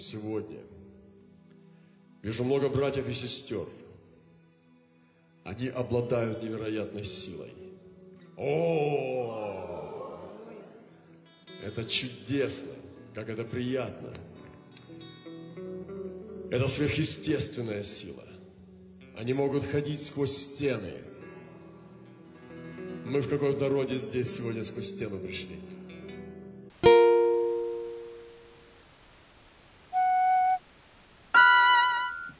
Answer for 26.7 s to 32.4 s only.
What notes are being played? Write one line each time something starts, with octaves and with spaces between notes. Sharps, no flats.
F4 A#4
F#5
B5 F6 F#6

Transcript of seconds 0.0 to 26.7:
Сегодня вижу много братьев и сестер. Они обладают невероятной силой. О, это чудесно, как это приятно. Это сверхъестественная сила. Они могут ходить сквозь стены, мы в каком-то роде здесь сегодня сквозь стену пришли.